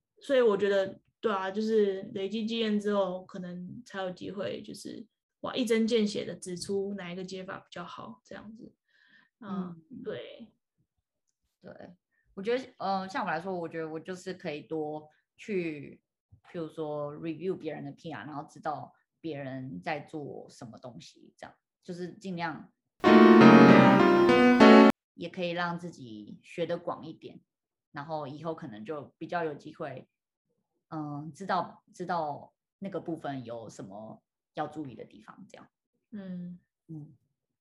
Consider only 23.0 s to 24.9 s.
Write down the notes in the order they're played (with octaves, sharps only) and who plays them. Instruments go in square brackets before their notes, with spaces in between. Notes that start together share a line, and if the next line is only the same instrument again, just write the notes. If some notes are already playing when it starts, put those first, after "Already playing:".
[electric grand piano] A3 A#3 D#4 F4 F#4
C#3 F#3 A3 A#3 D#4
C3 G3 D#4
F4
B3
A3 C#4 F#4 A4 D#5